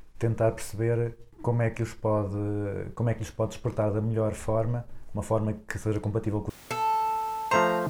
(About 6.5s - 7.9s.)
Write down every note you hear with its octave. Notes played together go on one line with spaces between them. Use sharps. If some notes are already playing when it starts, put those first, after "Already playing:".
A4
F3 A3 C5 A#5